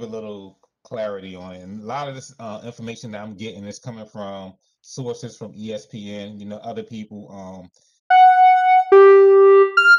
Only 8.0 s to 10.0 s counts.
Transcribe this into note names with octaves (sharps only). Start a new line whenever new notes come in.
F#5
G4
F6